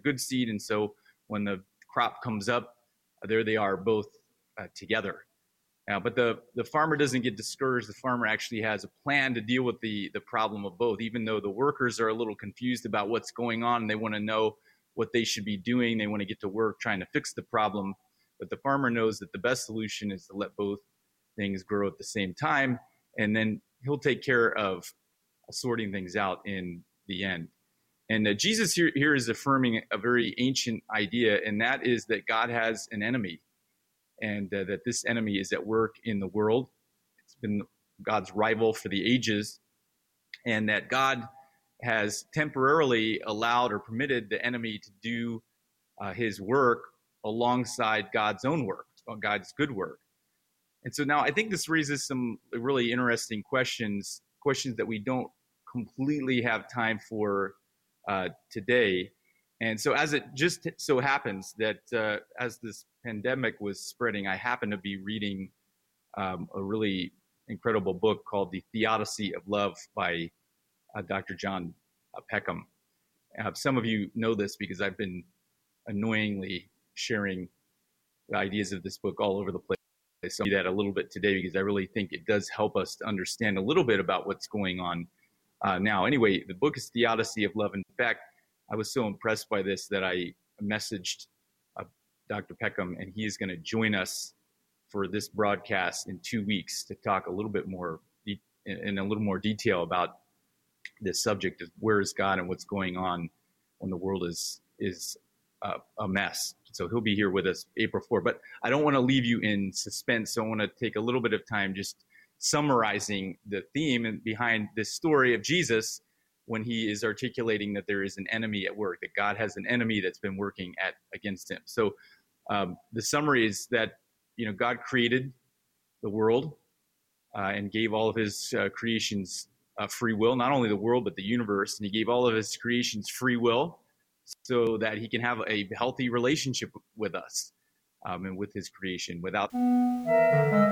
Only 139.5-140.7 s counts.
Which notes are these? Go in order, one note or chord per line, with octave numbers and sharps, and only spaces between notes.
B3
E3 A#4 E5
D3
G#3 D#5 E6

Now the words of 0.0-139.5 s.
good seed. And so when the crop comes up, there they are both uh, together. Now, but the, the farmer doesn't get discouraged. The farmer actually has a plan to deal with the, the problem of both, even though the workers are a little confused about what's going on. They want to know what they should be doing. They want to get to work trying to fix the problem. But the farmer knows that the best solution is to let both things grow at the same time. And then he'll take care of sorting things out in the end. And uh, Jesus here, here is affirming a very ancient idea, and that is that God has an enemy and uh, that this enemy is at work in the world. It's been God's rival for the ages, and that God has temporarily allowed or permitted the enemy to do uh, his work alongside God's own work, God's good work. And so now I think this raises some really interesting questions, questions that we don't completely have time for uh, today. And so, as it just so happens that uh, as this pandemic was spreading, I happened to be reading um, a really incredible book called The Theodicy of Love by uh, Dr. John uh, Peckham. Uh, some of you know this because I've been annoyingly sharing the ideas of this book all over the place. So I'll do that a little bit today because I really think it does help us to understand a little bit about what's going on uh, now. Anyway, the book is Theodicy of Love. In fact, I was so impressed by this that I messaged uh, Dr. Peckham, and he is going to join us for this broadcast in two weeks to talk a little bit more in, in a little more detail about this subject of where is God and what's going on when the world is is uh, a mess. So he'll be here with us April 4. But I don't want to leave you in suspense. So I want to take a little bit of time just summarizing the theme behind this story of Jesus when he is articulating that there is an enemy at work, that God has an enemy that's been working at against him. So um, the summary is that you know God created the world uh, and gave all of His uh, creations uh, free will, not only the world but the universe, and He gave all of His creations free will so that He can have a healthy relationship with us um, and with His creation. Without